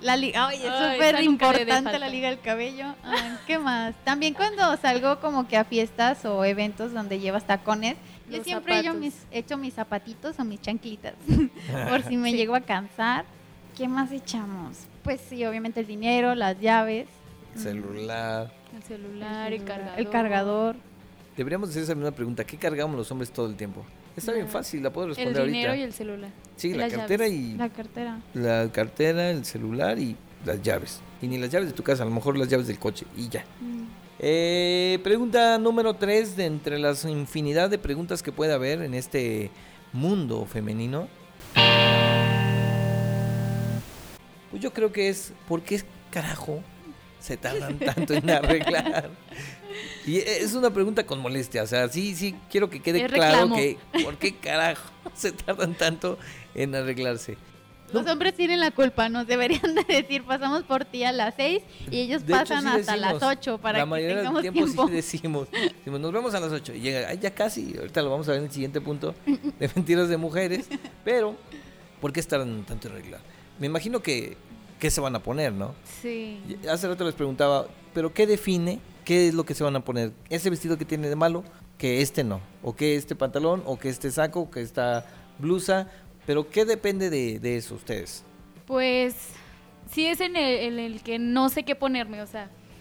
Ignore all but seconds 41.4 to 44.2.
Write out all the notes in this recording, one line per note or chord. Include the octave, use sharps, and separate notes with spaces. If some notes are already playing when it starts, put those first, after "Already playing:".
D#2 A#2 G3 A#4 D5